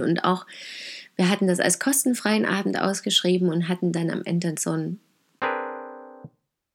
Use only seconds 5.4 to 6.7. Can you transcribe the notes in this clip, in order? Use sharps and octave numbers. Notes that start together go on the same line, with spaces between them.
C4 D4 G#4 A#4 B4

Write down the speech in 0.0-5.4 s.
Und auch, wir hatten das als kostenfreien Abend ausgeschrieben und hatten dann am Ende so ein,